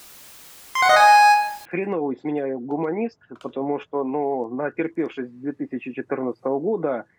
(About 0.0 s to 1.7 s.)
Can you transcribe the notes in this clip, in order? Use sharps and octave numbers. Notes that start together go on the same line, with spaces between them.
C6
F#5
D#5
G#5